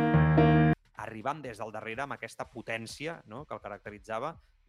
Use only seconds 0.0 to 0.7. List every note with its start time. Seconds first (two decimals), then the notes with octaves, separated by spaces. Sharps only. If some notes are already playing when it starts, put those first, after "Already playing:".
Already playing: D#3 A#3
0.14 D#2
0.37 D#3 A#3